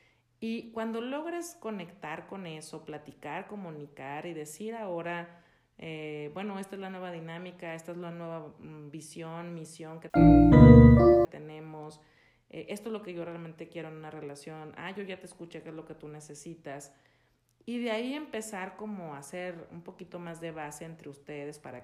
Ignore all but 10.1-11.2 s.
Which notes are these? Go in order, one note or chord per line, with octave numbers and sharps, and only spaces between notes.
A#1 E3 D4 F5
D2 B2 A#3 B4 D#5 B6
F4 D5